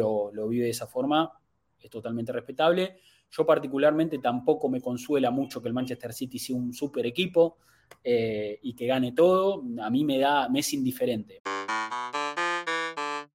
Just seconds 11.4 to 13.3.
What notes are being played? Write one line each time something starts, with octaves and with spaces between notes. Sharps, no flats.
G2
A2
B2
D3
F3
E3
D3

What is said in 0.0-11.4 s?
lo, lo vive de esa forma, es totalmente respetable. Yo particularmente tampoco me consuela mucho que el Manchester City sea un super equipo eh, y que gane todo. A mí me da, me es indiferente,